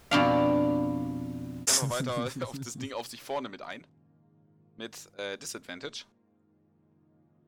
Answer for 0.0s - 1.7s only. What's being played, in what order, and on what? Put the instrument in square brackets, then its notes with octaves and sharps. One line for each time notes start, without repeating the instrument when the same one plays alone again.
[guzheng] F2 B2 D4 F5